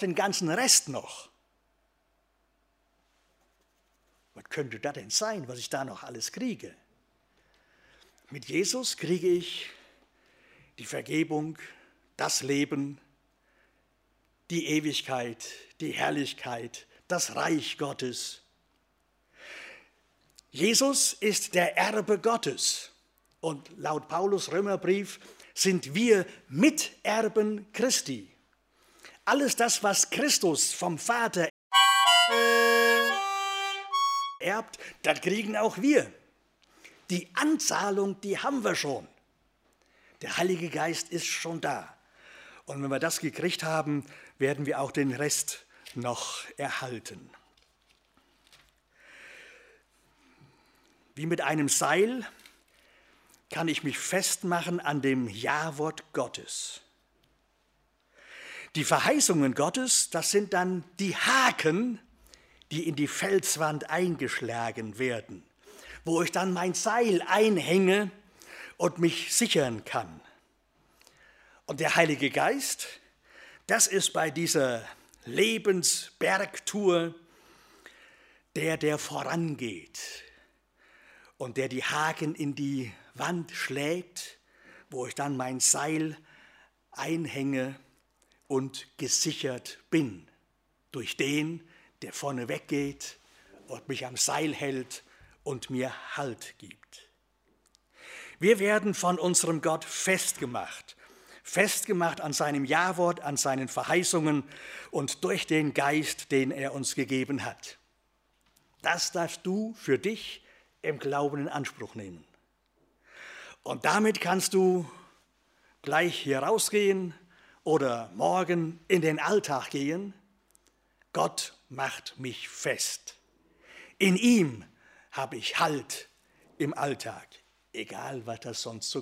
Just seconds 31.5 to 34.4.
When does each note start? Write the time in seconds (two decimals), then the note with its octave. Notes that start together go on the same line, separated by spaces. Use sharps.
31.74 G5 B5 C#6
32.06 F5 B5
32.30 A#3 C#5
33.10 G4
33.93 C#6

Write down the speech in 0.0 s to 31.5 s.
den ganzen Rest noch. Was könnte das denn sein, was ich da noch alles kriege? Mit Jesus kriege ich die Vergebung, das Leben, die Ewigkeit, die Herrlichkeit, das Reich Gottes. Jesus ist der Erbe Gottes und laut Paulus Römerbrief sind wir Miterben Christi. Alles das, was Christus vom Vater